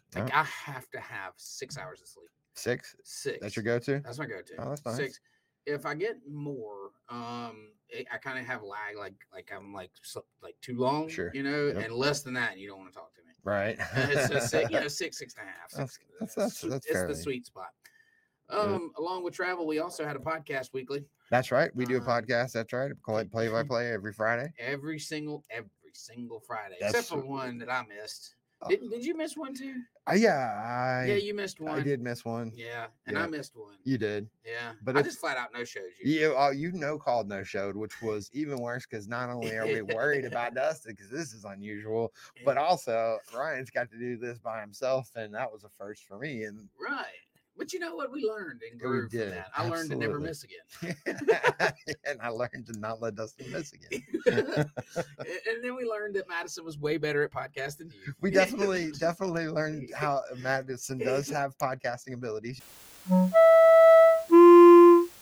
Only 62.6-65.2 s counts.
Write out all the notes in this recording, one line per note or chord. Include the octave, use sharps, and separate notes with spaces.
F#3
E5
F4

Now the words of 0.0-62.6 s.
Like No. I have to have six hours of sleep. Six. Six. That's your go-to. That's my go-to. Oh, that's nice. Six. If I get more, um, I- I kind of have lag, like like I'm like so, like too long, Sure. you know, Yep. and less than that, you don't want to talk to me. Right. it's a six, you know, six, six and a half. That's- Six, that's- that's- swe- that's it's fairly- the sweet spot. Um, along with travel, we also had a podcast weekly. That's right. We do a Um, podcast. That's right. Play play by play every Friday. every single every single Friday, That's- except for one that I missed. Uh, Did, did you miss one too? Uh, yeah, I yeah, you missed one. I did miss one. Yeah, and Yeah. I missed one. You did. Yeah, But I just flat out no shows you. You uh, you know called no showed, which was even worse because not only are we worried about Dustin because this is unusual, but also Ryan's got to do this by himself, and that was a first for me. And Right. But you know what? We learned and grew from that. I learned to never miss again. and I learned to not let Dustin miss again. and then we learned that Madison was way better at podcasting than you. We definitely definitely learned how Madison does have podcasting abilities.